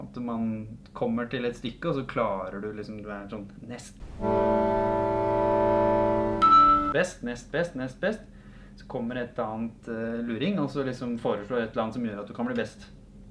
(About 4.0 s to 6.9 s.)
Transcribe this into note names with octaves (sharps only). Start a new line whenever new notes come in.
A2 G3 A3
D4 E6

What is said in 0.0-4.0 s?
At man kommer til et stykke, og så klarer du liksom Du er sånn nest